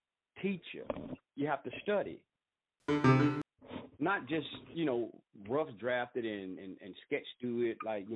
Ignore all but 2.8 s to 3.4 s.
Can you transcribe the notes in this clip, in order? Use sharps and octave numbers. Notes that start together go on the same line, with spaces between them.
D3
C3
D3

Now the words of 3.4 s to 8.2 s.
not just you know rough draft it and, and and sketch through it like you